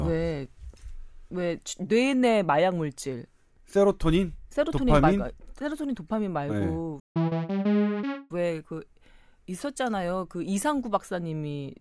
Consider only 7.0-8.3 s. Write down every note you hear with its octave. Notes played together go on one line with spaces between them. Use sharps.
E3
E3
G3
G#3
C#4